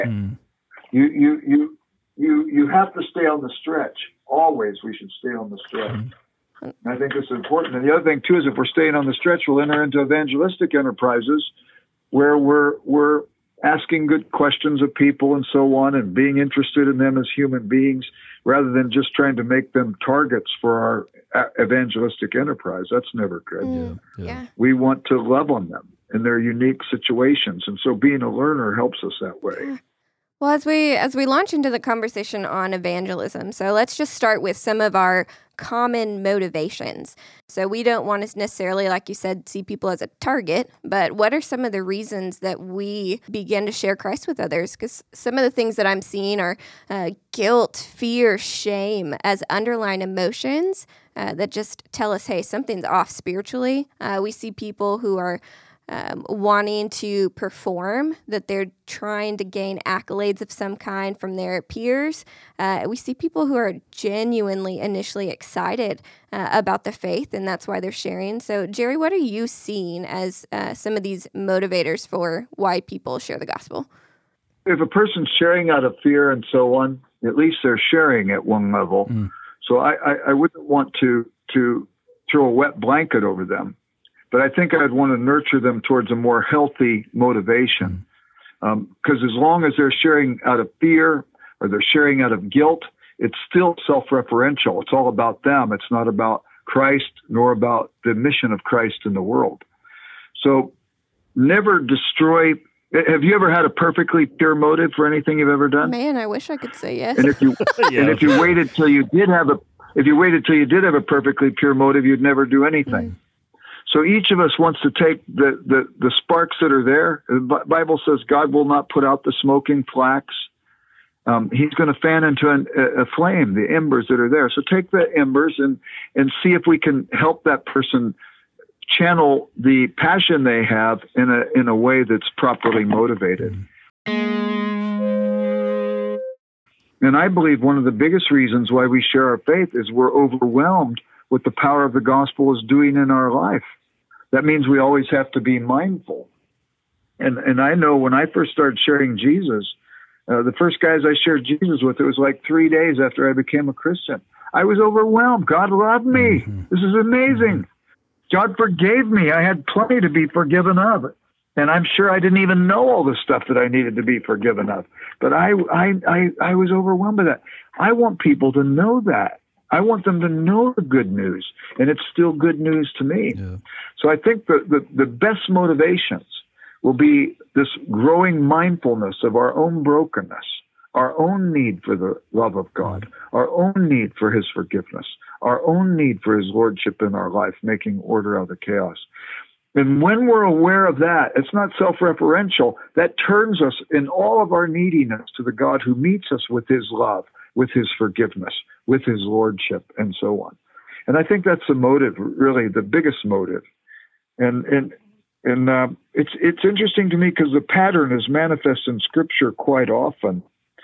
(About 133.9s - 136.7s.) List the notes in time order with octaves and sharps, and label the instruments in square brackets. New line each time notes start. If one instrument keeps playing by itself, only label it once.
[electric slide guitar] G#3 [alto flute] A#3
[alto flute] C5